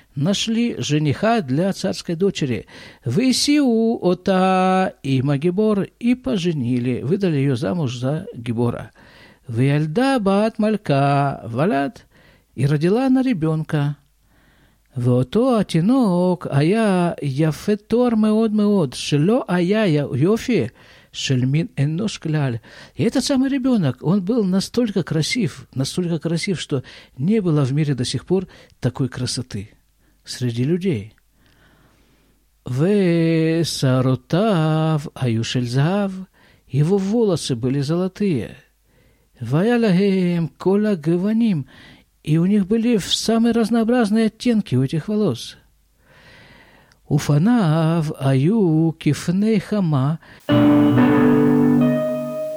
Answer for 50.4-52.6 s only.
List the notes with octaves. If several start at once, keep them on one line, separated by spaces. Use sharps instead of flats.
B2 A3 D4 D5
D3 B3 A4 C#5
D#5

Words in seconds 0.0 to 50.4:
нашли жениха для царской дочери. Высиу ота и Магибор и поженили, выдали ее замуж за Гибора. В Вяльда баат малька валят, и родила она ребенка. Вото атинок, а я яфетор меод меод, шело а я я йофи, Шельмин Эннош Кляль. И этот самый ребенок, он был настолько красив, настолько красив, что не было в мире до сих пор такой красоты среди людей. В саротав аюшельзав, его волосы были золотые. Ваялагем кола гаваним, и у них были самые разнообразные оттенки у этих волос. Уфанаав аю кифней хама,